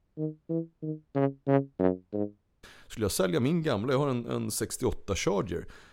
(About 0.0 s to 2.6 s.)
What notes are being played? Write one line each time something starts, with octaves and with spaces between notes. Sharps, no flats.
D#3
E3
D#3
C#3
C#3
F#2
G#2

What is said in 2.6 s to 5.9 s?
skulle jag sälja min gamla, jag har en, en 68 Charger.